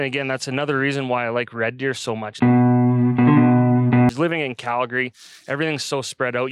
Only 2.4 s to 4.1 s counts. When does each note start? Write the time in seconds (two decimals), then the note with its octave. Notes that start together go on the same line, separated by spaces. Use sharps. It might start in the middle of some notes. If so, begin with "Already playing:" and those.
2.42 B2
3.18 B2
3.27 D3
3.37 B2
3.93 B2